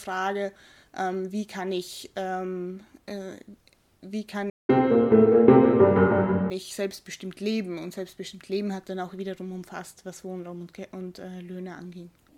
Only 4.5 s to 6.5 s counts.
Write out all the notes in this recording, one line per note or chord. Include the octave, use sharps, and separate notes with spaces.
C3 C4
A#2 A#3
A2 A3
A#2 A#3
C3 C4
A#2 A#3
G2 G3
G3
F#2 F#3
G2 G3
F#3